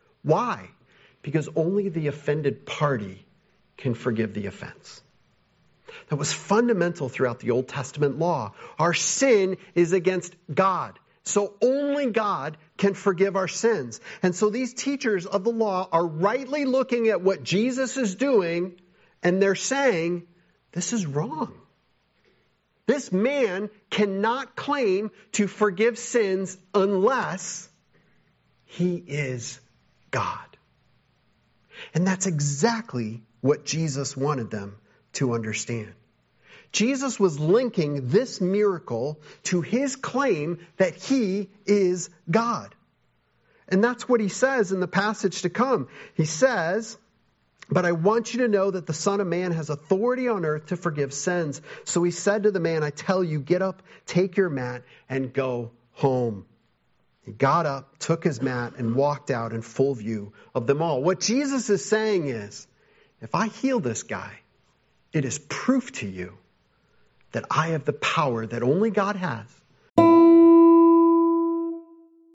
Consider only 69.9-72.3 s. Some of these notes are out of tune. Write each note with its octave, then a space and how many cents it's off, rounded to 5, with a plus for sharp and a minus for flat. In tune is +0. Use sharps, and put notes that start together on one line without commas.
E4 +20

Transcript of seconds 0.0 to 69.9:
Why? Because only the offended party can forgive the offense. That was fundamental throughout the Old Testament law. Our sin is against God. So only God can forgive our sins. And so these teachers of the law are rightly looking at what Jesus is doing and they're saying, this is wrong. This man cannot claim to forgive sins unless he is God. And that's exactly what Jesus wanted them to understand. Jesus was linking this miracle to his claim that he is God. And that's what he says in the passage to come. He says, but I want you to know that the Son of Man has authority on earth to forgive sins. So he said to the man, I tell you, get up, take your mat, and go home. He got up, took his mat, and walked out in full view of them all. What Jesus is saying is, if I heal this guy, it is proof to you that I have the power that only God has